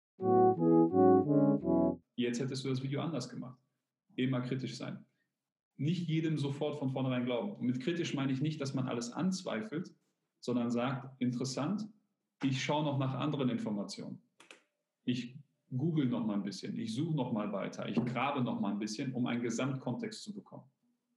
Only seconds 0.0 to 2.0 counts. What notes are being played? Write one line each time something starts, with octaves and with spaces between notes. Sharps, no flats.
A2 F#3 B3 F#4
E3 B3 E4 G#4
G#2 F#3 C#4 F#4
D3 G#3 C#4
E2 B2 F#3 C#4 E4